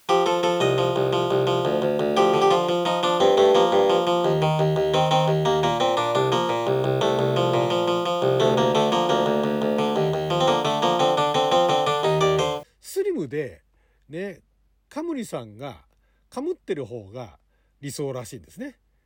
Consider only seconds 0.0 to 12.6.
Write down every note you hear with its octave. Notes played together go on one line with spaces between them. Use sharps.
F3 G4
F3 A4
F3 A4
C2 D#5
F3
C2
F3
C2
F3
D2
D2
D2
F3 G4
D3
G4
F3 F4
F3
F3 D#4
F3 D4
G2 C4
G2 A3
F3 A#3
G2
F3
F3
D#2
D#3
D#2
D#2
D#3 C4
D#3 C4
D#2
D#2 A#3
A#2 A#3
A#2 C4
A#2 D4
C2 D4
F3 A#3
A#2
C2
C2
C2 A3
C2
F3
A#2
F3
F3
F3
C2
D2 A3
D2 A#3
D3 A3
F3 A#3
D2 A#3
D2
D2
D2
D3
D#2
D#2
F3
C4
D3 A#3
D3 A3
F3 A#3
D3 C4
D3 D4
D3 C4
F3 C4
D3 C4
D3 D4
D#2 D#4
D#2 D5
D3 C5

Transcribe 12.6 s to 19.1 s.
スリムで、ね、カムリさんが、かむってる方が理想らしいんですね。